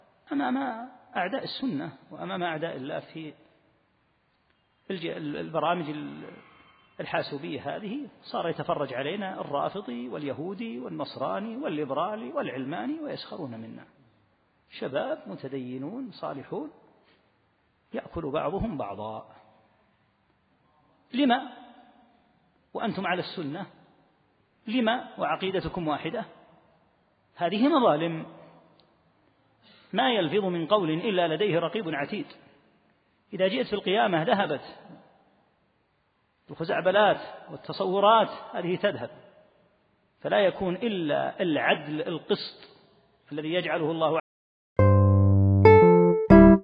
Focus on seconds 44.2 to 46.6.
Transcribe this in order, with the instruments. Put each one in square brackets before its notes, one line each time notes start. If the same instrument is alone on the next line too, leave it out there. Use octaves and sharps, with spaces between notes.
[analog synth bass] G2 [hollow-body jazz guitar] C5
[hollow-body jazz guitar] A4
[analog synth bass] F3
[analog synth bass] D1 [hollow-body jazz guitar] G3 E4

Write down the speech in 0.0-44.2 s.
أمام أعداء السنة وأمام أعداء الله في البرامج الحاسوبية هذه صار يتفرج علينا الرافضي واليهودي والنصراني والليبرالي والعلماني ويسخرون منا. شباب متدينون صالحون يأكل بعضهم بعضا. لما؟ وأنتم على السنة. لما؟ وعقيدتكم واحدة. هذه مظالم. ما يلفظ من قول إلا لديه رقيب عتيد. إذا جئت في القيامة ذهبت. الخزعبلات والتصورات هذه تذهب. فلا يكون إلا العدل القسط الذي يجعله الله